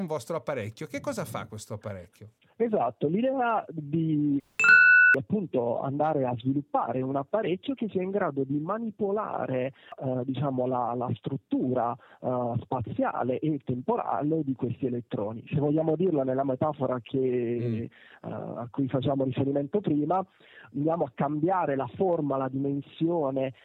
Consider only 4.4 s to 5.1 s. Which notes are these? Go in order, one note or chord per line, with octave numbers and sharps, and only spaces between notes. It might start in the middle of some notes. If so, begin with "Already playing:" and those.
F6 F#6 E7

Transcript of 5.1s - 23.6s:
appunto andare a sviluppare un apparecchio che sia in grado di manipolare eh, diciamo, la, la struttura eh, spaziale e temporale di questi elettroni. Se vogliamo dirlo nella metafora che, mm. eh, a cui facciamo riferimento prima, andiamo a cambiare la forma, la dimensione